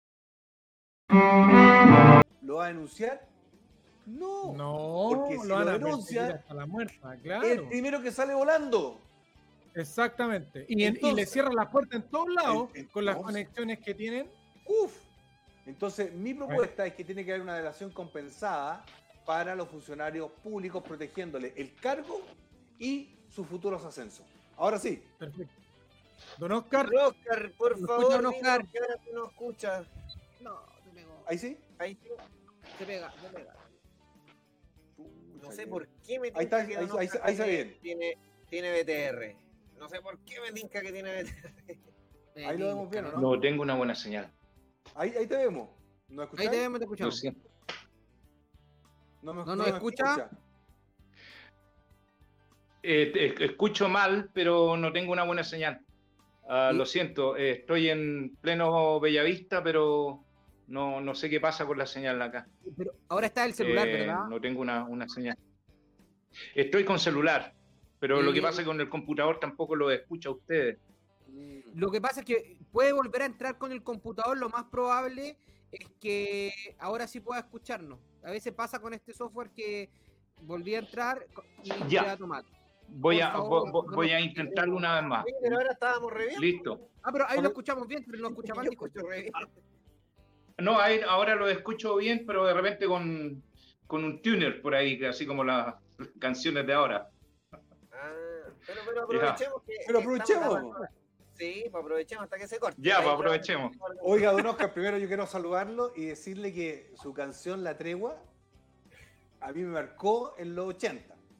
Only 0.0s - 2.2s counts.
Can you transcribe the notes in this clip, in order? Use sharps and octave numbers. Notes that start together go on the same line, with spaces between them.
G3
B3
A#2 D3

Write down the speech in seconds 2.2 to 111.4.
¿Lo va a denunciar? No. No, Porque si lo van lo a denuncia, hasta la claro. El primero que sale volando. Exactamente. Y, le cierran las puertas en todos lados En- en- con las conexiones que tienen. Uf. Entonces, mi propuesta es que tiene que haber una delación compensada para los funcionarios públicos protegiéndole el cargo y sus futuros ascensos. Ahora sí, Perfecto. Don Oscar, Oscar, por ¿Me favor, don Oscar? que ahora tú no escuchas. No, se pegó. ahí sí. Ahí sí. Se pega, se pega. No sé por qué me Ahí está, ahí- Don ahí- Oscar ahí está bien. Tiene, tiene BTR. No sé por qué me tinca que tiene BTR. Ahí lo vemos bien, ¿o no? No tengo una buena señal. Ahí, ahí te vemos. ¿No Ahí escucháis? te vemos, te Lo escuchamos. siento. No, me- ¿No nos escucha? Eh, te- escucho mal, pero no tengo una buena señal. Ah, lo siento, eh, estoy en pleno Bellavista, pero no, no sé qué pasa con la señal acá. Pero ahora está el celular, Eh, ¿verdad? No tengo una, una señal. Estoy con celular, pero lo que Sí. pasa con el computador tampoco lo escucho a ustedes. Lo que pasa es que puede volver a entrar con el computador, lo más probable es que ahora sí pueda escucharnos. A veces pasa con este software que volví a entrar y Ya. queda automático. Voy a, favor, vo- vo- no voy nos- a intentarlo una vez más. Pero ahora estábamos re bien. Listo. Ah, pero ahí lo escuchamos bien, pero no escucha mal. Yo escucho re bien. No, ahí- ahora lo escucho bien, pero de repente con, con un tuner por ahí, así como las canciones de ahora. Ah, pero, pero aprovechemos que. Pero aprovechemos. Sí, pues aprovechemos hasta que se corte. Ya, pues aprovechemos. Oiga, don Oscar, primero yo quiero saludarlo y decirle que su canción La Tregua a mí me marcó en los 80.